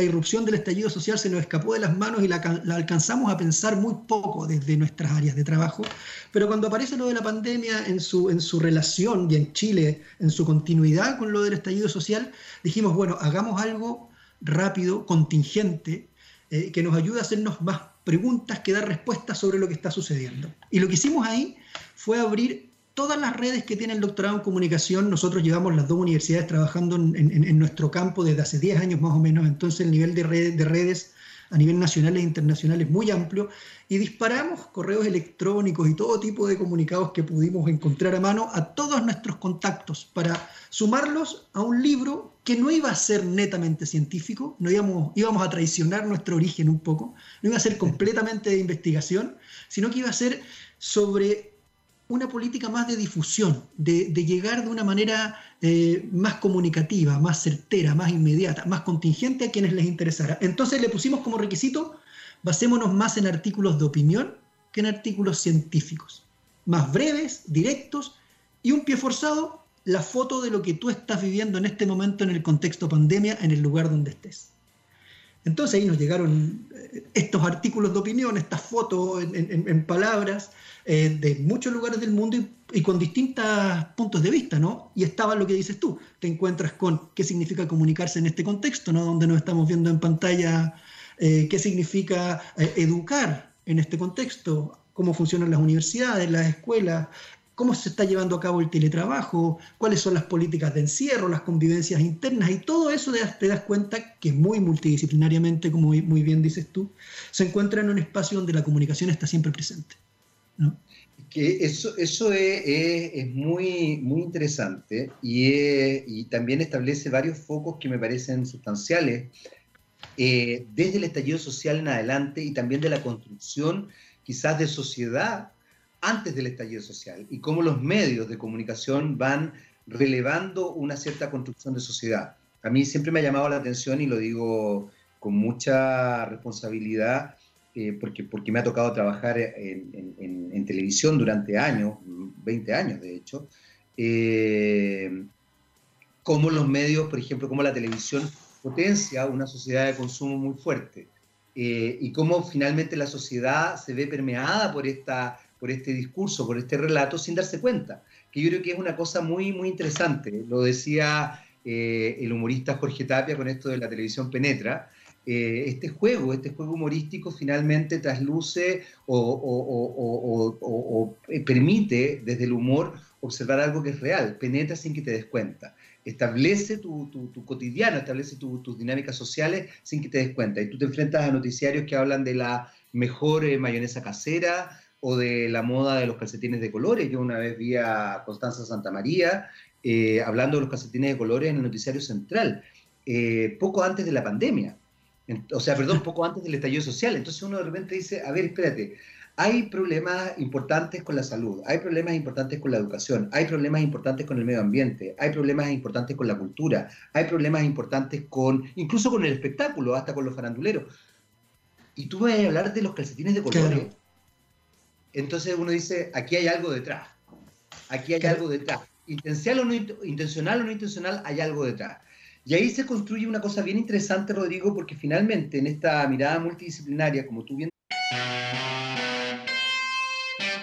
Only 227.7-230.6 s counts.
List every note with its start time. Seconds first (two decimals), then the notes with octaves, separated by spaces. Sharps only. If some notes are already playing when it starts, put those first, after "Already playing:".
227.91 F#5
228.11 B2
228.53 C3
228.96 B2
229.48 C5
230.40 G3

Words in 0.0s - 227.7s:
irrupción del estallido social se nos escapó de las manos y la, alcanzamos a pensar muy poco desde nuestras áreas de trabajo. Pero cuando aparece lo de la pandemia en su, en su relación y en Chile, en su continuidad con lo del estallido social, dijimos, bueno, hagamos algo rápido, contingente, eh, que nos ayude a hacernos más preguntas que dar respuestas sobre lo que está sucediendo. Y lo que hicimos ahí fue abrir todas las redes que tiene el doctorado en comunicación. Nosotros llevamos las dos universidades trabajando en, nuestro campo desde hace 10 años más o menos, entonces el nivel de, de redes a nivel nacional e internacional es muy amplio y disparamos correos electrónicos y todo tipo de comunicados que pudimos encontrar a mano a todos nuestros contactos para sumarlos a un libro que no iba a ser netamente científico, no íbamos, íbamos a traicionar nuestro origen un poco, no iba a ser completamente de investigación, sino que iba a ser sobre una política más de difusión, de, llegar de una manera eh, más comunicativa, más certera, más inmediata, más contingente a quienes les interesara. Entonces le pusimos como requisito, basémonos más en artículos de opinión que en artículos científicos, más breves, directos y un pie forzado, la foto de lo que tú estás viviendo en este momento en el contexto pandemia, en el lugar donde estés. Entonces ahí nos llegaron eh, estos artículos de opinión, estas fotos en palabras, eh, de muchos lugares del mundo y, con distintos puntos de vista, ¿no? Y estaba lo que dices tú, te encuentras con qué significa comunicarse en este contexto, ¿no? Donde nos estamos viendo en pantalla eh, qué significa educar en este contexto, cómo funcionan las universidades, las escuelas, cómo se está llevando a cabo el teletrabajo, cuáles son las políticas de encierro, las convivencias internas y todo eso te das cuenta que muy multidisciplinariamente, como muy bien dices tú, se encuentra en un espacio donde la comunicación está siempre presente. Que eso, eso es, muy, muy interesante y, también establece varios focos que me parecen sustanciales eh, desde el estallido social en adelante y también de la construcción quizás de sociedad antes del estallido social y cómo los medios de comunicación van relevando una cierta construcción de sociedad. A mí siempre me ha llamado la atención y lo digo con mucha responsabilidad eh, porque, porque me ha tocado trabajar en, televisión durante años, 20 años de hecho, eh, cómo los medios, por ejemplo, cómo la televisión potencia una sociedad de consumo muy fuerte eh, y cómo finalmente la sociedad se ve permeada por esta por este discurso, por este relato, sin darse cuenta, que yo creo que es una cosa muy, muy interesante. Lo decía eh, el humorista Jorge Tapia con esto de la televisión penetra. Eh, este juego, este juego humorístico finalmente trasluce o, permite desde el humor observar algo que es real, penetra sin que te des cuenta establece tu, cotidiano, establece tus dinámicas sociales sin que te des cuenta. Y tú te enfrentas a noticiarios que hablan de la mejor eh, mayonesa casera, o de la moda de los calcetines de colores. Yo una vez vi a Constanza Santamaría eh, hablando de los calcetines de colores en el noticiario central, eh, poco antes de la pandemia. O sea, perdón, poco antes del estallido social. Entonces uno de repente dice, a ver, espérate, hay problemas importantes con la salud, hay problemas importantes con la educación, hay problemas importantes con el medio ambiente, hay problemas importantes con la cultura, hay problemas importantes con, incluso con el espectáculo, hasta con los faranduleros. Y tú vas a hablar de los calcetines de colores entonces uno dice, aquí hay algo detrás, aquí hay algo detrás. Intencional o, no, intencional o no intencional, hay algo detrás. Y ahí se construye una cosa bien interesante, Rodrigo, porque finalmente en esta mirada multidisciplinaria, como tú bien